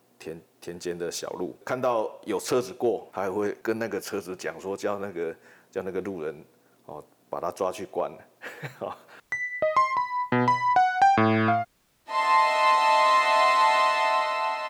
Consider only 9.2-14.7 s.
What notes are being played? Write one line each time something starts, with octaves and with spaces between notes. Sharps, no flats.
B6
D#5
C6
B5
B2
B5
F#5
G5
A2
F5
D#5 E5 F#5 A5 C6 E6